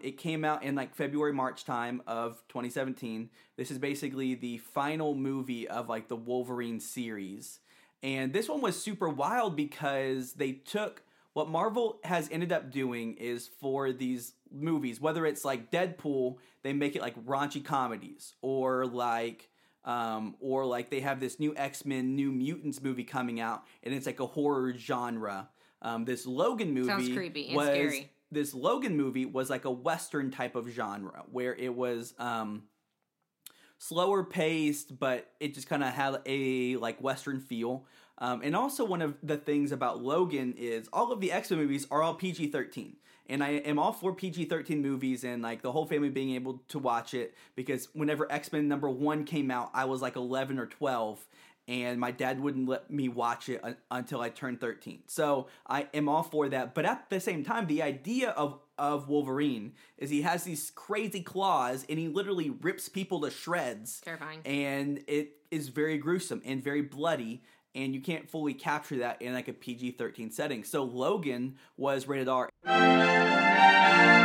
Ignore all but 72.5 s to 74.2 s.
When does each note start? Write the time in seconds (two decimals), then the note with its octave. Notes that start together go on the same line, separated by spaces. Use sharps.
72.68 F3 A3 C4 E5 G5
72.97 F5 A5
73.26 G3 D4 F5 A5
73.54 G5 A#5
73.83 F3 A#3 D4 F5 A5